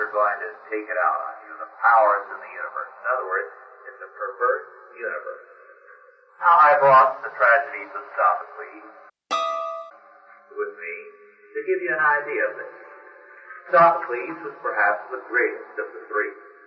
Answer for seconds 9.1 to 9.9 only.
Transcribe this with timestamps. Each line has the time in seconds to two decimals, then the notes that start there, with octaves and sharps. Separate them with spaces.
9.31 E5 D6 D#6